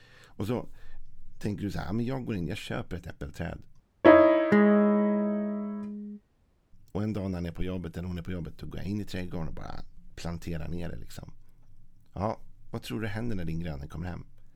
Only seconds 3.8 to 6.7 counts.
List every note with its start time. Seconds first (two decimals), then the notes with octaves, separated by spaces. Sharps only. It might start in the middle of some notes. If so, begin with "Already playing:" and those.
4.05 D#4 E4 C#5
4.52 G#3